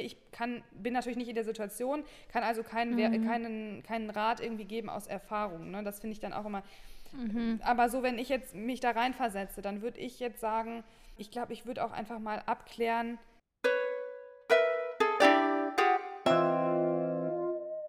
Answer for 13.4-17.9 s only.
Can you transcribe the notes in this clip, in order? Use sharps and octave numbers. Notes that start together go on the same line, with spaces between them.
B4 C#5
A#4 B4 E5
G#4 A4
D4 E4 G4 D5
F4 G4 G#4 F#5
E3 C4 F4 D#5 E5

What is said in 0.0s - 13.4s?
Ich kann, bin natürlich nicht in der Situation, kann also keinen, mhm. keinen, keinen Rat irgendwie geben aus Erfahrung. Ne? Das finde ich dann auch immer. Mhm. Aber so, wenn ich jetzt mich da reinversetze, dann würde ich jetzt sagen, ich glaube, ich würde auch einfach mal abklären,